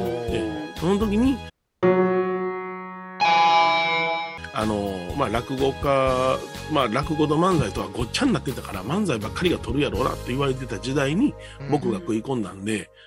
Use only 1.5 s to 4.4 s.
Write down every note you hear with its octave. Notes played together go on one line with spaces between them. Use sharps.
F#3
E5 G#5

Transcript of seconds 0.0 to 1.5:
ねその時に、